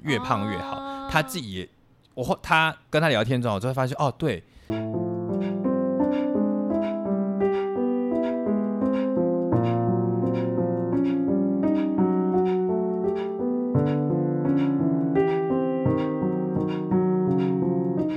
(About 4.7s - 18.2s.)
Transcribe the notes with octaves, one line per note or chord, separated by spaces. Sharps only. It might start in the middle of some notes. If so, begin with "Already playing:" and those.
Already playing: A2
F3
G3
C4
D4
G#3
E4
G3
G4
B3
E4
G#3
C4
F3
A#2
F#3
C4
F3
C#4
G3
D#4
F#3
F#4
A3
G4
B3
D3
F3
C#4
E3
G4
C4
D#3
F#3
D#3
F#3
C#3
F3
D#4